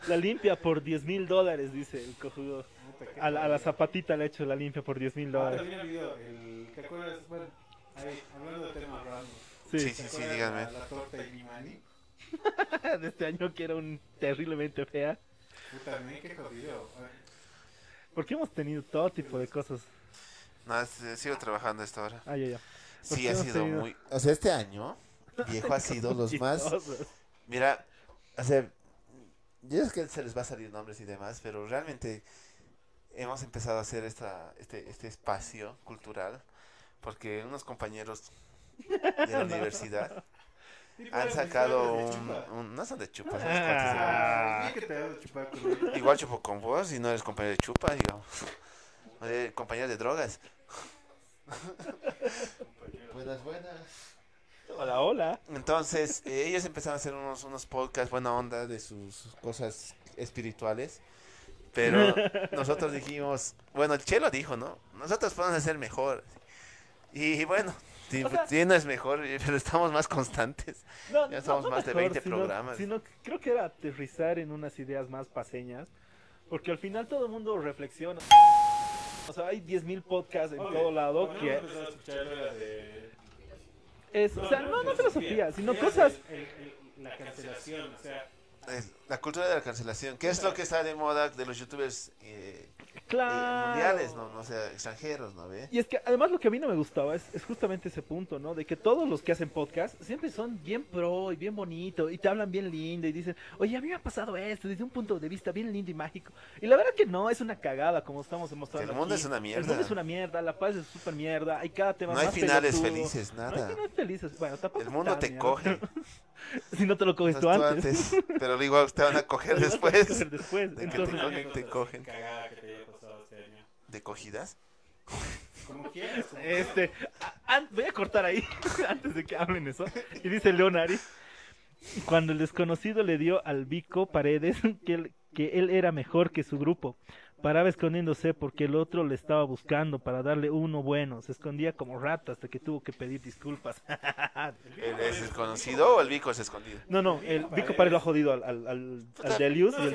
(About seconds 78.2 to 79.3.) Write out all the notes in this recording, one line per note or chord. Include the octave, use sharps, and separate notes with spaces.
G#5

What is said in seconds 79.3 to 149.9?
O sea, hay 10.000 podcasts en todo lado que a de. es, o sea, no, no filosofía, sino Era cosas. el- el- el- la cancelación, o sea. Eh, La cultura de la cancelación, que es lo que está de moda de los youtubers eh, Claro. eh, mundiales, ¿no? no, o sea, extranjeros, ¿no ve? Y es que además lo que a mí no me gustaba es, es justamente ese punto, ¿no? De que todos los que hacen podcast siempre son bien pro y bien bonito y te hablan bien lindo y dicen, oye, a mí me ha pasado esto desde un punto de vista bien lindo y mágico. Y la verdad que no, es una cagada como estamos demostrando. El mundo aquí. es una mierda. El mundo es una mierda, la paz es súper mierda, hay cada tema No hay más finales pelotudo. felices, No hay nada. finales felices, bueno, tampoco El mundo te mierda. coge. si no te lo coges tú antes. Pero igual te van a coger Te van a después. coger después, De que entonces- te cogen, te cogen. Cagada que te haya pasado este año. ¿De cogidas? Como quieras. como- Este, a- voy a cortar ahí antes de que hablen eso. Y dice Leonari, cuando el desconocido le dio al Vico Paredes que él, que él era mejor que su grupo, paraba escondiéndose porque el otro le estaba buscando para darle uno bueno, se escondía como rata hasta que tuvo que pedir disculpas. ¿Él es desconocido o el Vico es escondido? no, no, el Vico Paredes lo ha jodido al, al, al, al Delius y el